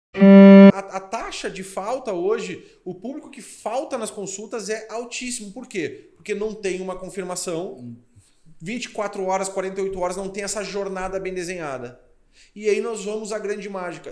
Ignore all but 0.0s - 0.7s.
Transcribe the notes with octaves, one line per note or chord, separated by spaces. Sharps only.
G3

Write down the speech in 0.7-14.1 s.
A, a, taxa de falta hoje, o público que falta nas consultas é altíssimo. Por quê? Porque não tem uma confirmação. 24 horas, 48 horas, não tem essa jornada bem desenhada. E aí nós vamos à grande mágica.